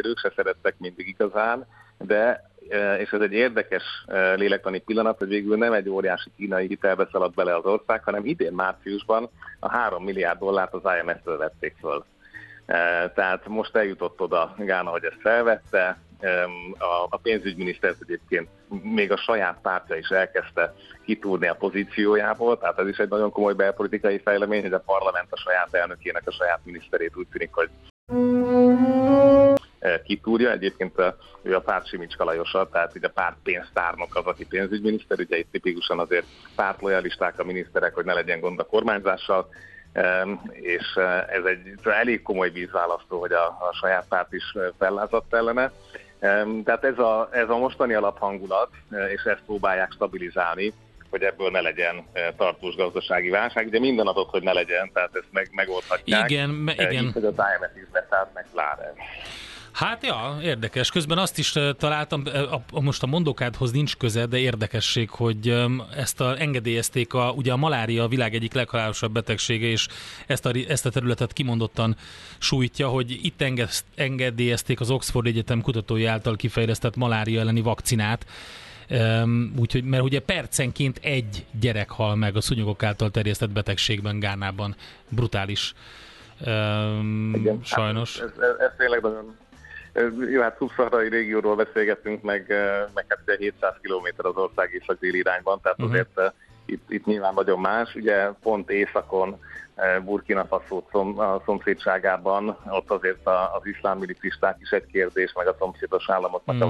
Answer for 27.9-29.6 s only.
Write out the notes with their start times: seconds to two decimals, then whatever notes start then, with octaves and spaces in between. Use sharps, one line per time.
28.10 B3
28.43 B3
28.75 C4
29.07 C#4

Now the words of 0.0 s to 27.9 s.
ők se szerettek mindig igazán, de e, és ez egy érdekes e, lélektani pillanat, hogy végül nem egy óriási kínai hitelbe szaladt bele az ország, hanem idén márciusban a 3 milliárd dollárt az IMF-től vették föl. E, tehát most eljutott oda Gána, hogy ezt felvette, a, pénzügyminiszter egyébként még a saját pártja is elkezdte kitúrni a pozíciójából, tehát ez is egy nagyon komoly belpolitikai fejlemény, hogy a parlament a saját elnökének a saját miniszterét úgy tűnik, hogy